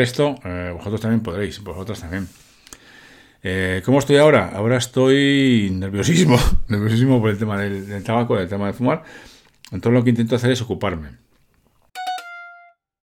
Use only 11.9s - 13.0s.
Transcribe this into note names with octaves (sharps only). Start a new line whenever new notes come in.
F#5
F#5
F5